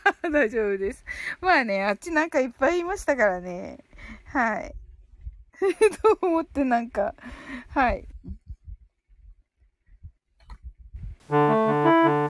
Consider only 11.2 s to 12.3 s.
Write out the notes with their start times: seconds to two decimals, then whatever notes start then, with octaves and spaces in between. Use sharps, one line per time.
11.31 D3
11.49 A3
11.66 D3
11.85 E4
12.04 D3